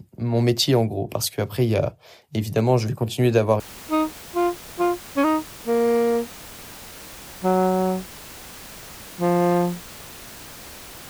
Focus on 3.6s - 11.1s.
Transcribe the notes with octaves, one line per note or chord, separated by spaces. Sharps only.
D#4
F4
F4
C#4
D#4
A#3
F#3
F3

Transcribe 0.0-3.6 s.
mon métier en gros parce qu'après il y a évidemment je vais continuer d'avoir